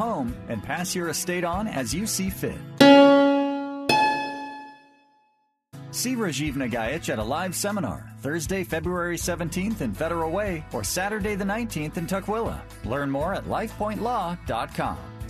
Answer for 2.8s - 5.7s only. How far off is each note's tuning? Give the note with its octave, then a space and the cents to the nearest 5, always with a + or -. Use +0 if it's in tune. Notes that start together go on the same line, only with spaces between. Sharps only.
C#4 +20
A5 -40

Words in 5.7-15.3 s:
See Rajiv Nagaich at a live seminar Thursday, February 17th in Federal Way or Saturday the 19th in Tukwila. Learn more at lifepointlaw.com.